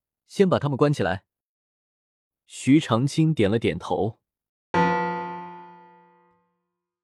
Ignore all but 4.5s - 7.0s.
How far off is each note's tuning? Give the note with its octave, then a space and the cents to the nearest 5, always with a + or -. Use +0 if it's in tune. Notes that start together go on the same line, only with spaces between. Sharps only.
F3 +15 B4 -15